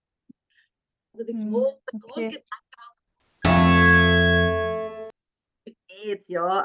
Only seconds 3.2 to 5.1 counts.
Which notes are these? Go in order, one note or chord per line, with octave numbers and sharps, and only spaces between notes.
F2 A3 G#6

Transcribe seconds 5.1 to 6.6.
geht, ja.